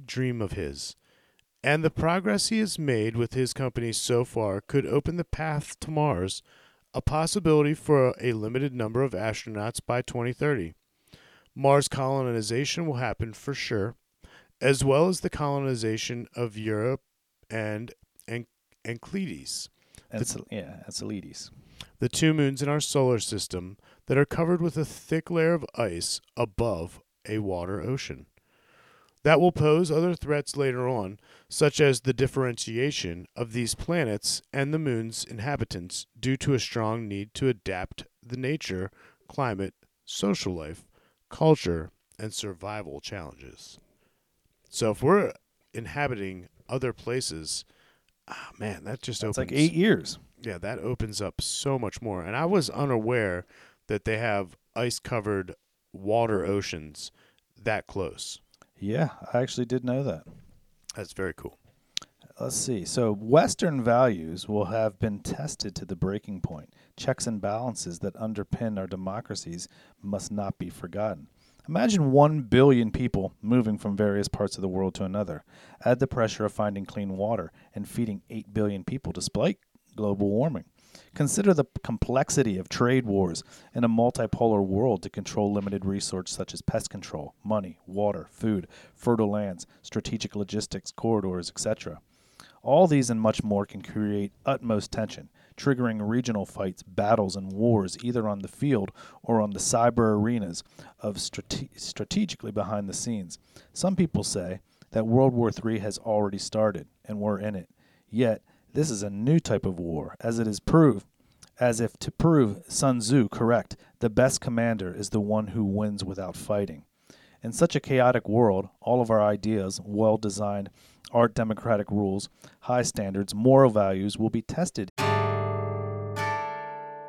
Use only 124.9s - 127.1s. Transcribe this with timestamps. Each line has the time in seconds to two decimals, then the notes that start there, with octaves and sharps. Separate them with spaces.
124.98 G#2 D3 G3 A3
126.16 D4 E4 A4 A#4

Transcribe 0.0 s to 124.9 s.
dream of his. And the progress he has made with his company so far could open the path to Mars, a possibility for a limited number of astronauts by 2030. Mars colonization will happen for sure, as well as the colonization of Europa and Encel- yeah, Enceladus. the two moons in our solar system that are covered with a thick layer of ice above a water ocean. That will pose other threats later on, such as the differentiation of these planets and the moon's inhabitants due to a strong need to adapt the nature, climate, social life, culture, and survival challenges. So if we're inhabiting other places, ah, man, that just It's opens like eight years. yeah, that opens up so much more. And I was unaware that they have ice covered water oceans that close. Yeah, I actually did know that. That's very cool. Let's see. So, Western values will have been tested to the breaking point. Checks and balances that underpin our democracies must not be forgotten. Imagine 1 billion people moving from various parts of the world to another. Add the pressure of finding clean water and feeding 8 billion people despite global warming. Consider the complexity of trade wars in a multipolar world to control limited resources such as pest control, money, water, food, fertile lands, strategic logistics corridors, etc. All these and much more can create utmost tension, triggering regional fights, battles, and wars either on the field or on the cyber arenas of strate- strategically behind the scenes. Some people say that World War III has already started and we're in it. Yet, this is a new type of war, as it is proved, as if to prove Sun Tzu correct, the best commander is the one who wins without fighting. In such a chaotic world, all of our ideas, well designed, art democratic rules, high standards, moral values will be tested